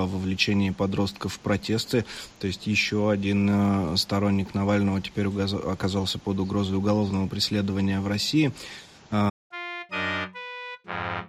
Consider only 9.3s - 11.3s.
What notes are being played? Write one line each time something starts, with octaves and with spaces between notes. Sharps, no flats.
F4
F#2 D4 A#4 D#5 D#6
B4
F2 G#2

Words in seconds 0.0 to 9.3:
о вовлечении подростков в протесты. То есть еще один э, сторонник Навального теперь оказался под угрозой уголовного преследования в России.